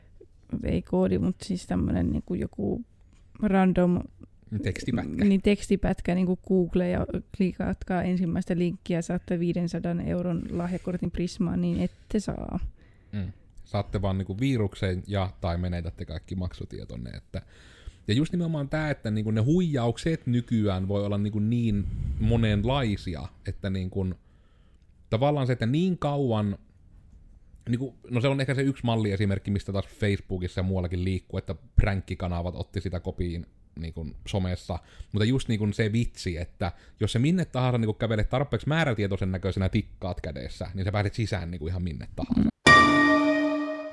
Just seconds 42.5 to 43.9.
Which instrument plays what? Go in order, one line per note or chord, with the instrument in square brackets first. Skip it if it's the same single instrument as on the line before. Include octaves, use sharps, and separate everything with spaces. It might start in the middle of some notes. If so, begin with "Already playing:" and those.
[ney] D4 [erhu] D#5 [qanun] D6 [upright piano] A#6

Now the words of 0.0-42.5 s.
ei koodi, mutta siis tämmöinen niin kuin joku random tekstipätkä, niin tekstipätkä niin kuin Google ja klikatkaa ensimmäistä linkkiä, saatte 500 euron lahjakortin Prismaan, niin ette saa. Mm saatte vaan niinku viruksen ja tai menetätte kaikki maksutietonne. Että, ja just nimenomaan tämä, että niinku ne huijaukset nykyään voi olla niinku niin monenlaisia, että niinku, tavallaan se, että niin kauan niin no se on ehkä se yksi malliesimerkki, mistä taas Facebookissa ja muuallakin liikkuu, että pränkkikanavat otti sitä kopiin niin kuin somessa, mutta just niin kuin se vitsi, että jos se minne tahansa niin kuin kävelet tarpeeksi määrätietoisen näköisenä tikkaat kädessä, niin sä pääset sisään niin kuin ihan minne tahansa.